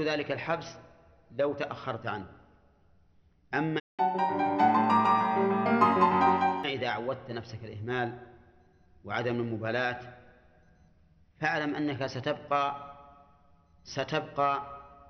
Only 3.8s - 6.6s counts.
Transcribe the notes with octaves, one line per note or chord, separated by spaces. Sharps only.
F#3 F#5 A5
F#3 G5 A#5
G2
G5
G2
A2 F#5 A5
A2 A5 C6
A2 A#5 D6
A2 A#5 D6
A2
G3
A2
A#3
F#2 C6 D#6
F#3
A5 C6
F#2
G5 A#5
F#3
G5